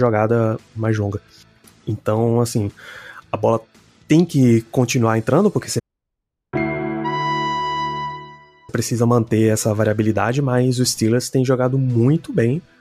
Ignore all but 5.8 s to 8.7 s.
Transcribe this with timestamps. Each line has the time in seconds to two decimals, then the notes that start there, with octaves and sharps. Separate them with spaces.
6.53 D2 E4 C7
7.05 B5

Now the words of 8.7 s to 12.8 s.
precisa manter essa variabilidade, mas os Steelers têm jogado muito bem